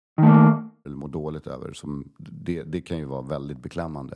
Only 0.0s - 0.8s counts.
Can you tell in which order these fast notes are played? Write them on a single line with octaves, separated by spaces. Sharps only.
D#3 A3 A#3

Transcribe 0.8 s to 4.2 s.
eller mår dåligt över. Som, det, det kan ju vara väldigt beklämmande.